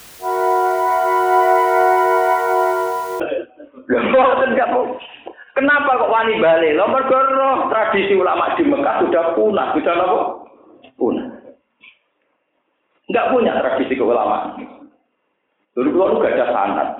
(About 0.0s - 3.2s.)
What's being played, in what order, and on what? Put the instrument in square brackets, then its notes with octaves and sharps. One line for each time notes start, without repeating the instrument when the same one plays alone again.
[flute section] F#4 A#4 E5 B5